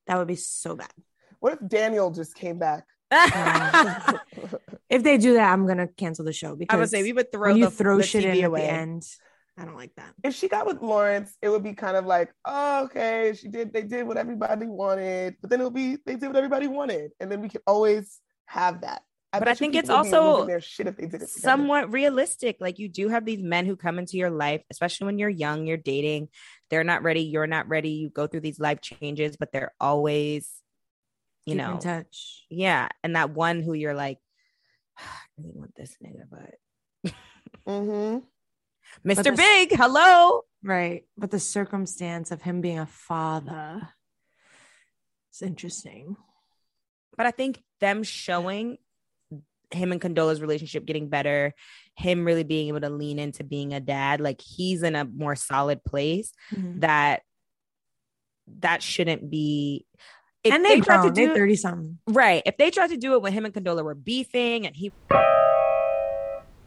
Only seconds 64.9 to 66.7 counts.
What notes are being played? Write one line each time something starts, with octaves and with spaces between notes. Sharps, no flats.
C#5 D#5 E5 G5